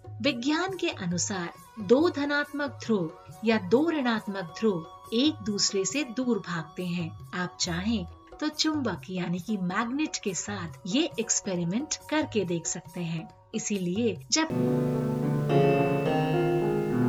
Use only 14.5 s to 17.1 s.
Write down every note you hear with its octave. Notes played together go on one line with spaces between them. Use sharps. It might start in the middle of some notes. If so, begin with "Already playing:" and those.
Already playing: B2 D3 F3 A3
D3
A3
D3
C#3 F3
D3
D#3 C4
F4
G#3
B2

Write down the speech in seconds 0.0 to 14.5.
विज्ञान के अनुसार दो धनात्मक ध्रुव या दो ऋणात्मक ध्रुव एक दूसरे से दूर भागते हैं। आप चाहें तो चुंबक यानी कि मैग्नेट के साथ ये एक्सपेरिमेंट करके देख सकते हैं। इसीलिए जब